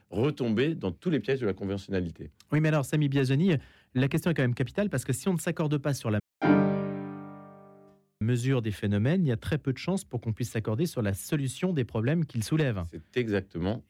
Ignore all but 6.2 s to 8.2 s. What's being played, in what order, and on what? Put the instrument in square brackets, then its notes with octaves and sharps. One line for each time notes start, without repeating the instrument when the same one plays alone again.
[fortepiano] G2 D3 G3 D#4 F5 G5